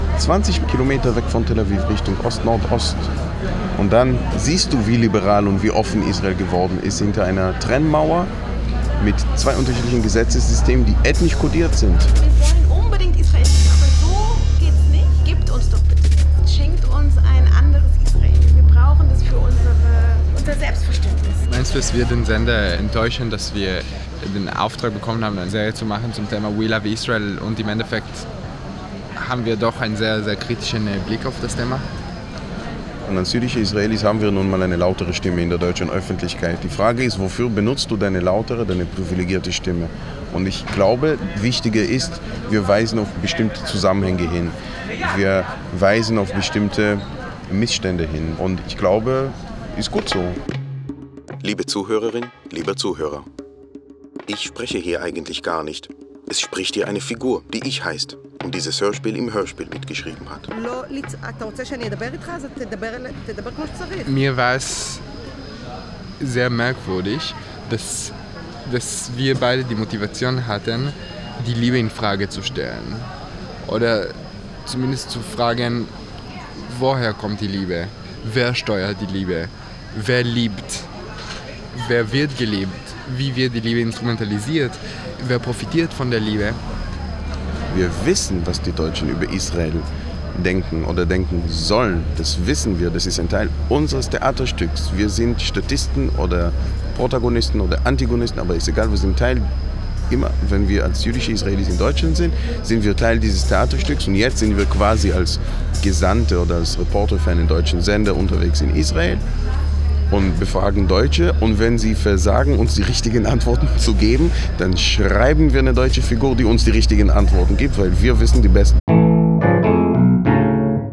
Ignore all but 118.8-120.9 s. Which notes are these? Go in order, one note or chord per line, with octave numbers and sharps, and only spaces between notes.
A1 E3 A3
G#2 C#3 F3 G#4 B4 D5
F2 G#3 A3 E4
B1
D2 A2 C#3 C#4 A5 A#5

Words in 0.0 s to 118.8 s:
20 Kilometer weg von Tel Aviv Richtung Ost-Nordost. -Ost. Und dann siehst du, wie liberal und wie offen Israel geworden ist hinter einer Trennmauer mit zwei unterschiedlichen Gesetzessystemen, die ethnisch kodiert sind. Wir wollen unbedingt Israel, aber so geht's nicht. Gebt uns doch bitte. Schenkt uns ein anderes Israel. Wir brauchen das für unsere, unser Selbstverständnis. Meinst du, es wird den Sender enttäuschen, dass wir den Auftrag bekommen haben, eine Serie zu machen zum Thema We Love Israel und im Endeffekt haben wir doch einen sehr, sehr kritischen Blick auf das Thema? Und als jüdische Israelis haben wir nun mal eine lautere Stimme in der deutschen Öffentlichkeit. Die Frage ist, wofür benutzt du deine lautere, deine privilegierte Stimme? Und ich glaube, wichtiger ist, wir weisen auf bestimmte Zusammenhänge hin. Wir weisen auf bestimmte Missstände hin. Und ich glaube, ist gut so. Liebe Zuhörerin, lieber Zuhörer. Ich spreche hier eigentlich gar nicht. Es spricht hier eine Figur, die ich heißt und dieses Hörspiel im Hörspiel mitgeschrieben hat. Mir war es sehr merkwürdig, dass, dass wir beide die Motivation hatten, die Liebe in Frage zu stellen. Oder zumindest zu fragen, woher kommt die Liebe? Wer steuert die Liebe? Wer liebt? Wer wird geliebt? Wie wird die Liebe instrumentalisiert? Wer profitiert von der Liebe? Wir wissen, was die Deutschen über Israel denken oder denken sollen. Das wissen wir. Das ist ein Teil unseres Theaterstücks. Wir sind Statisten oder Protagonisten oder Antagonisten, aber ist egal, wir sind Teil. Immer, wenn wir als jüdische Israelis in Deutschland sind, sind wir Teil dieses Theaterstücks und jetzt sind wir quasi als Gesandte oder als Reporter für einen deutschen Sender unterwegs in Israel und befragen Deutsche und wenn sie versagen, uns die richtigen Antworten zu geben, dann schreiben wir eine deutsche Figur, die uns die richtigen Antworten gibt, weil wir wissen die besten,